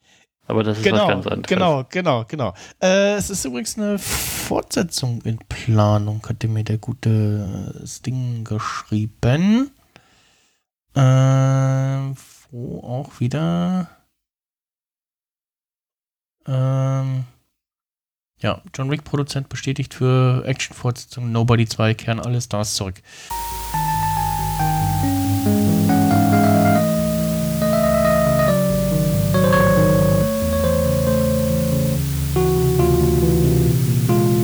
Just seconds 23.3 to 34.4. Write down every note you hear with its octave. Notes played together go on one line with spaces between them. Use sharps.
G#1 A#5
G#1
D#3 A5
A5
G2
A5
G#1 G#5
G#1
D#3 G5
G2
C#4
G#2
G#3
E3
C#4 F#5
G#2 F5
G#3 F5
E5
E3 D#5
F5
A3 D#5
C#2
E3
C#3
A3 D#5
E5
C#2 D#5
E5
E3 D#5
C#3
D#5
F#3 D5
A1
D#3
G#2
F#3 C#5
C5
A1 C#5
D#3
G#2
A3
E2
C#5
E3 C5
C#3
A3 C5
E2
E3
C#3
D2
D2
E3 F#4
C3
D2 F4
D2
E3
C3
A#2
A#2
G#3 F4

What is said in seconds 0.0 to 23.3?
Aber das ist was Genau, ganz anderes. genau, genau, genau. Äh, es ist übrigens eine Fortsetzung in Planung, hatte mir der gute äh, Sting geschrieben. Äh, wo auch wieder. Ähm, ja, John Wick Produzent bestätigt für Action-Fortsetzung Nobody 2 kehren alle Stars zurück.